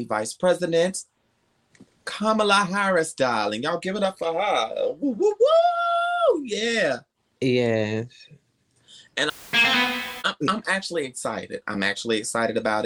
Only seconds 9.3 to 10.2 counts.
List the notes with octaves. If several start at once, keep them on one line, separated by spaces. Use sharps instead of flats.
A#3
C4
B3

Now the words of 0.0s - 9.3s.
Vice President, Kamala Harris, darling. Y'all give it up for her. Woo, woo, woo! Yeah. Yes. And